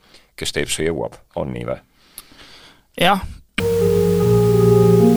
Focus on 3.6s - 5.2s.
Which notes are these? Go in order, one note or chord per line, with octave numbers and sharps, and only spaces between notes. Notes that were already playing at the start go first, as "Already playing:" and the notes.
Already playing: G#1 G2 F3 A#4
G#1 G2 F3 G#4
A#1 A#2 F3 G#4
G4
A#1 A#2 F3 G#4
C3 A#3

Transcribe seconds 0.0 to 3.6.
kes teeb, see jõuab, on nii või? jah,